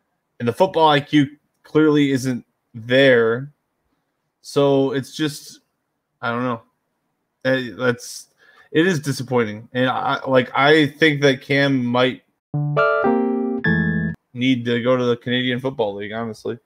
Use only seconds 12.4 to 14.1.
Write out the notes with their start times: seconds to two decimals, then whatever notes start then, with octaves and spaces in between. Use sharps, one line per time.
12.54 D3
12.76 A4 D5 E5 D6 E6 F6
13.04 A#3 C4 G4
13.64 F2 E3 G#3 A3 G#6 A6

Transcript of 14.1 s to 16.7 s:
need to go to the Canadian Football League. Honestly,